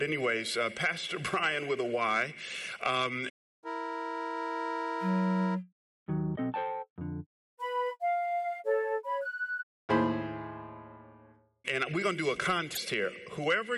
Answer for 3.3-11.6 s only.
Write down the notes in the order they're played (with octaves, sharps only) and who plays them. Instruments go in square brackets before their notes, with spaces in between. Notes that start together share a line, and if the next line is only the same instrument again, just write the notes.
[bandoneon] E4 A#4
[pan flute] F#3
[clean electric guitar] D#2 D#3 F#3
B1 C4 A4 D#5
A4 C5 C#5 G5 A5
F2 D3
[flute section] B4 B5
F5
A4 C#5
C#5 B5
F#6
[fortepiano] D#2 A2 G#4 C5 B5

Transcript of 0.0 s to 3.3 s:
anyways, uh, Pastor Bryan with a Y, um,